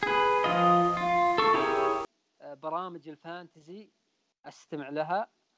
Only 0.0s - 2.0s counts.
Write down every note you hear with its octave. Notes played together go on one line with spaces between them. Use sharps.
G#4 B4
F3 F4 D#5
F4
A4 C#6
E4 G4 G#4 A#4 C#5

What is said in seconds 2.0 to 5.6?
آه، برامج ال fantasy أستمع لها.